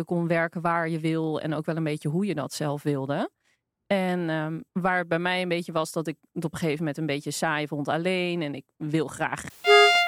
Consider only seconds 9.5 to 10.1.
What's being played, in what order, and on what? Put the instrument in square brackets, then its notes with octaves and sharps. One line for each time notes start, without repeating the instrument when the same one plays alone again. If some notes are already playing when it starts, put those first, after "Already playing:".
[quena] G#4 [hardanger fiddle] F5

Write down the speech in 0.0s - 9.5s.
kon werken waar je wil en ook wel een beetje hoe je dat zelf wilde. En um, waar het bij mij een beetje was dat ik het op een gegeven moment een beetje saai vond alleen. En ik wil graag